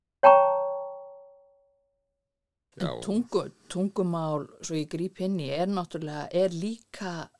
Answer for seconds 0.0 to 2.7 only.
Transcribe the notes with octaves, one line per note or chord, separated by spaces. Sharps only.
C#5 G5 A5 A#5 C#6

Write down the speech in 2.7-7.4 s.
tungu, tungumál, svo ég gríp inn í, er náttúrulega, er líka